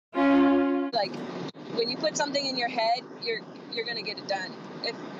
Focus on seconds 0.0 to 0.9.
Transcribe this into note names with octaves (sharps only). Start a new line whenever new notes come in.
C#4 F4